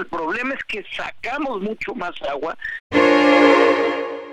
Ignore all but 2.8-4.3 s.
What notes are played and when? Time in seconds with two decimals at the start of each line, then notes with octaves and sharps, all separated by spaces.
2.93 D4 F4 G#4 A#4 C5 C#5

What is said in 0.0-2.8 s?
El problema es que sacamos mucho más agua